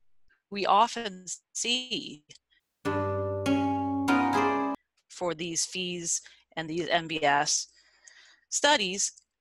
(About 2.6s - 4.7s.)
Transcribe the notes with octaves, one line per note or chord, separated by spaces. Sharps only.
G2 D4
C#4
B3 C#4 D#4 F4 A#4
E4 G#4 C5 D5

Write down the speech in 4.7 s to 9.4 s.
for these FEES and these MBS studies,